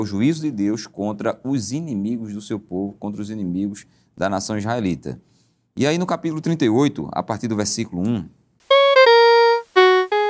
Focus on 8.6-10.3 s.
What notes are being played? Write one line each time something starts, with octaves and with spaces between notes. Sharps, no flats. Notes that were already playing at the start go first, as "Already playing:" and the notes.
C#5
C5
A#4
F#4
G#4